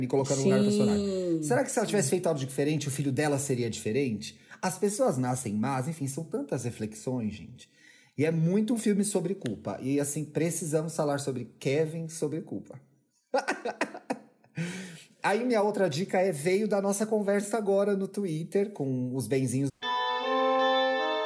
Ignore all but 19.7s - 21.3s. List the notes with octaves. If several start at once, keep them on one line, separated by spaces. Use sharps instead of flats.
B3 A4
C4
A4
D#4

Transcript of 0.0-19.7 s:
Me colocando no lugar do personagem. Será que se ela tivesse feito algo diferente, o filho dela seria diferente? As pessoas nascem más, enfim, são tantas reflexões, gente. E é muito um filme sobre culpa. E assim, precisamos falar sobre Kevin sobre culpa. Aí minha outra dica é veio da nossa conversa agora no Twitter com os benzinhos